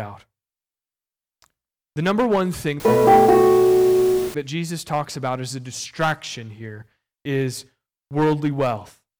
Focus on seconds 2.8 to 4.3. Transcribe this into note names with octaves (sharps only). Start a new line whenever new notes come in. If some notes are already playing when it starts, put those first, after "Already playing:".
B2 A3 B4
G4
F#4